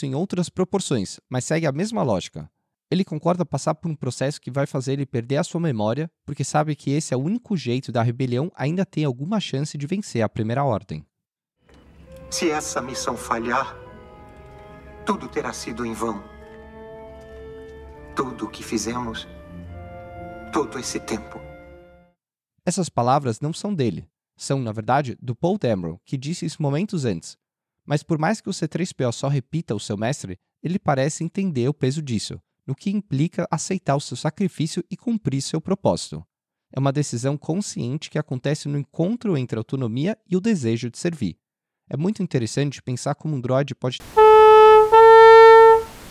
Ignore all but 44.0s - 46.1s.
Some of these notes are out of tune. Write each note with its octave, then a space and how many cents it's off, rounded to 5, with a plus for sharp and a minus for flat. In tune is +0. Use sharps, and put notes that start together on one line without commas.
A4 -25
A4 +40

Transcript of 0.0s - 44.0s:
em outras proporções, mas segue a mesma lógica. Ele concorda passar por um processo que vai fazer ele perder a sua memória, porque sabe que esse é o único jeito da rebelião ainda ter alguma chance de vencer a Primeira Ordem. Se essa missão falhar, tudo terá sido em vão. Tudo o que fizemos todo esse tempo. Essas palavras não são dele. São, na verdade, do Paul Dameron, que disse isso momentos antes. Mas por mais que o C3PO só repita o seu mestre, ele parece entender o peso disso, no que implica aceitar o seu sacrifício e cumprir seu propósito. É uma decisão consciente que acontece no encontro entre a autonomia e o desejo de servir. É muito interessante pensar como um droide pode